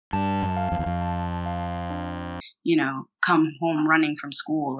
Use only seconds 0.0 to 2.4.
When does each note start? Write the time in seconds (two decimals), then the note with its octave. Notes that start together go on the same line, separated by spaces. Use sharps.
0.13 G2 A5
0.42 F#2
0.57 F5
0.72 F2
0.79 E2
0.86 F2
1.02 A5
1.46 F5
1.90 D4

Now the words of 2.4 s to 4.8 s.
you know, come home running from school.